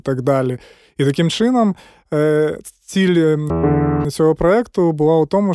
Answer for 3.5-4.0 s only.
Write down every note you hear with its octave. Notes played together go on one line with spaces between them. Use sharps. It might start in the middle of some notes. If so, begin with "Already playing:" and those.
Already playing: E2
D3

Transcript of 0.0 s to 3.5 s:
так далі. І таким чином е, ціль